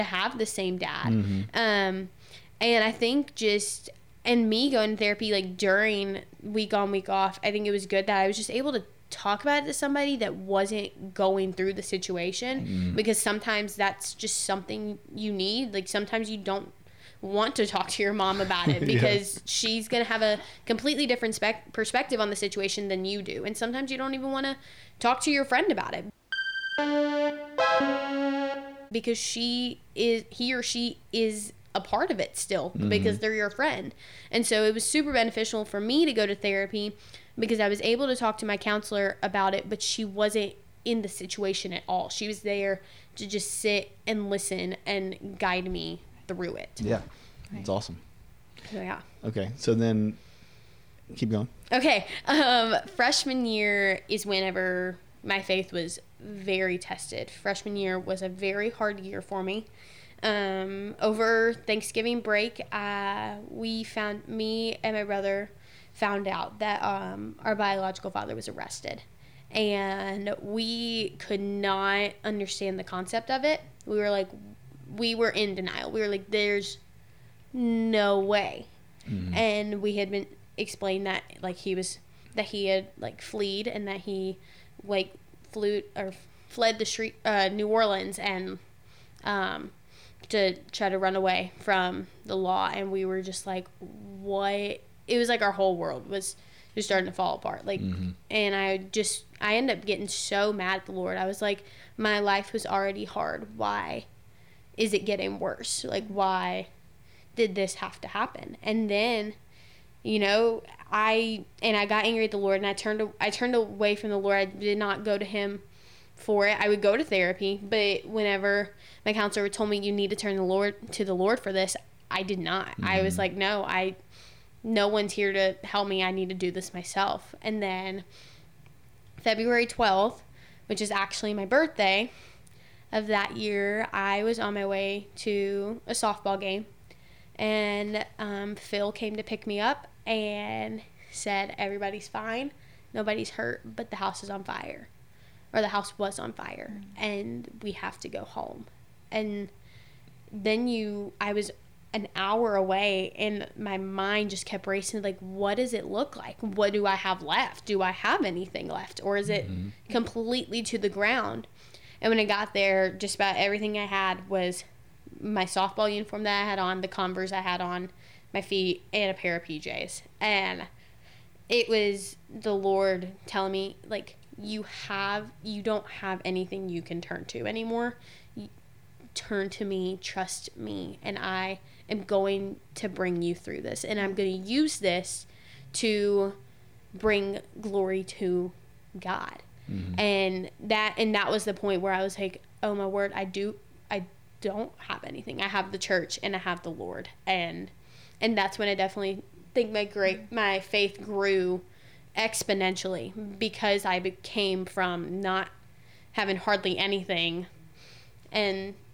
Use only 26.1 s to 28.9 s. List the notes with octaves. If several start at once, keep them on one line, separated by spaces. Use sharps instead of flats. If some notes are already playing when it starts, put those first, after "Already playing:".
G6
D4
C5 E5 G#5
C#4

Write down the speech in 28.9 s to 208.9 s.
because she is he or she is a part of it still mm-hmm. because they're your friend and so it was super beneficial for me to go to therapy because I was able to talk to my counselor about it but she wasn't in the situation at all she was there to just sit and listen and guide me through it Yeah. It's Right. awesome. So yeah Okay. So then keep going. Okay. Um, freshman year is whenever my faith was very tested. Freshman year was a very hard year for me. Um, over Thanksgiving break, uh, we found me and my brother found out that um, our biological father was arrested, and we could not understand the concept of it. We were like, we were in denial. We were like, there's no way. And we had been explained that like he was that he had like fleed and that he like flew or fled the street uh, New Orleans and um to try to run away from the law. And we were just like what? It was like our whole world was just starting to fall apart. Like and i just i ended up getting so mad at the lord. I was like my life was already hard. Why is it getting worse? Like why did this have to happen? And then you know i and i got angry at the lord and i turned i turned away from the lord. I did not go to him for it. I would go to therapy but whenever my counselor told me you need to turn the lord to the lord for this i did not. I was mm-hmm. like no i no one's here to help me. I need to do this myself. And then february 12th which is actually my birthday of that year i was on my way to a softball game and um, Phil came to pick me up and said everybody's fine, nobody's hurt, but the house is on fire, or the house was on fire, and we have to go home. And then you, I was an hour away, and my mind just kept racing. Like, what does it look like? What do I have left? Do I have anything left, or is it completely to the ground? And when I got there, just about everything I had was my softball uniform that I had on, the Converse I had on my feet, and a pair of PJs. And it was the Lord telling me, like, you have, you don't have anything you can turn to anymore. You, turn to me, trust me, and I am going to bring you through this. And I'm going to use this to bring glory to God. Mm-hmm. And that and that was the point where I was like, "Oh my word, I do I don't have anything. I have the church and I have the Lord." And and that's when I definitely think my great my faith grew exponentially because I became from not having hardly anything and